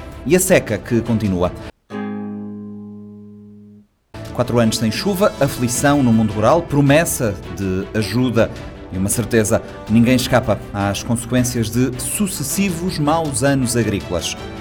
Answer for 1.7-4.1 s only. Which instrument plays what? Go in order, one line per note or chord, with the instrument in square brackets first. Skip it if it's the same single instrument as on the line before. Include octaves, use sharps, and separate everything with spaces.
[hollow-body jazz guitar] G#2 G#3 C4